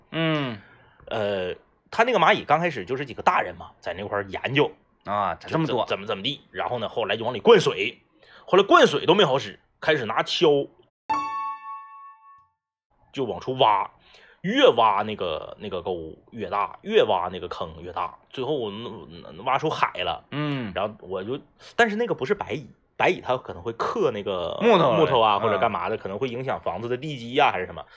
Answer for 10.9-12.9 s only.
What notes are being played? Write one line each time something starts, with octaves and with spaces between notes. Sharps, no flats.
A5 C#6